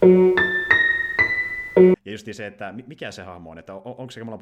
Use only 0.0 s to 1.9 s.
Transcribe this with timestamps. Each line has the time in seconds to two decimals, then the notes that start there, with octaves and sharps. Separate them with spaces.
0.02 F#3
0.37 A6
0.71 A#6
1.19 B6
1.77 F#3